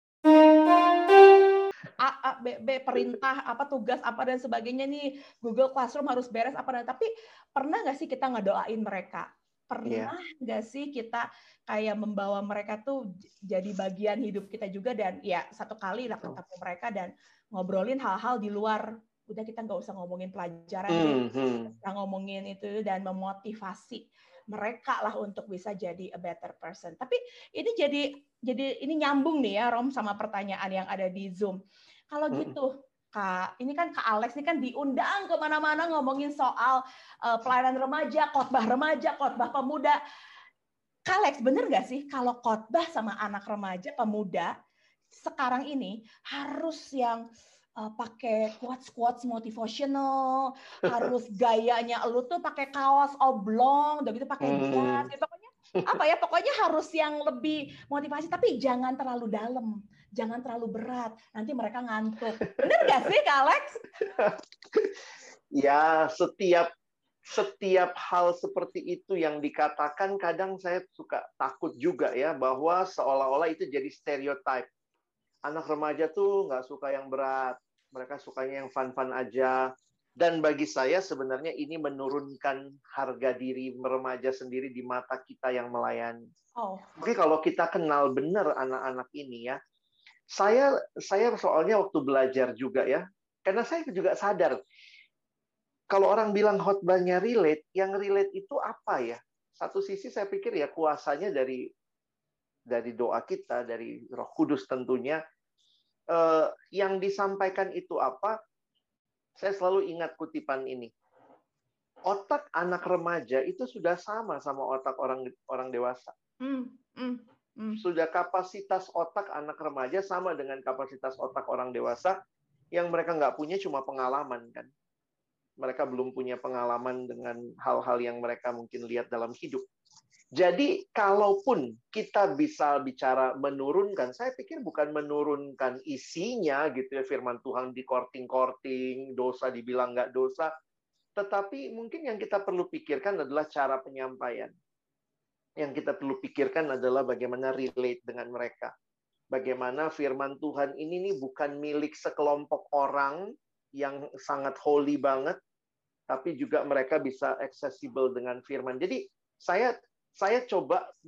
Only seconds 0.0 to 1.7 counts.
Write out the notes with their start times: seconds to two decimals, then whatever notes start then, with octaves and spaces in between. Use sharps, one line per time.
0.25 D#4
0.68 F4
1.09 G4